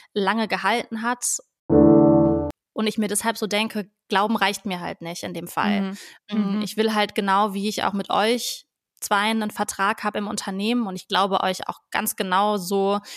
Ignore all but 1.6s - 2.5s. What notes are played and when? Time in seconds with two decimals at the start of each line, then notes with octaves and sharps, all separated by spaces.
1.70 E2 D3 A3 D4